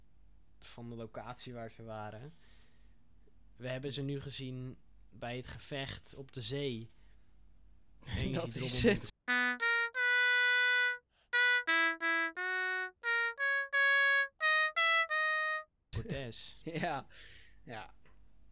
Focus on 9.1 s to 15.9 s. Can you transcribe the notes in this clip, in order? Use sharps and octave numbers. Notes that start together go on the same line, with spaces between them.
B3
A#4
B4
B4
E4
E4
F#4
A#4
C#5
C#5
D#5
E5
D#5